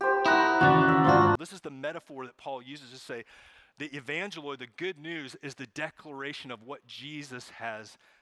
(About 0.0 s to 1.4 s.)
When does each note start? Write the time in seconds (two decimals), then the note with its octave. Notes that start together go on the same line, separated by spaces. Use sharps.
0.01 G4 C5
0.26 E4 F#5 A#5 D#6
0.61 D#2 C#3 E3 F#4 D5
0.89 E5
1.05 D#2 G#2 D4 F4 F#4 C5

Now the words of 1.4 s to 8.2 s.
This is the metaphor that Paul uses to say the evangeloi, the good news, is the declaration of what Jesus has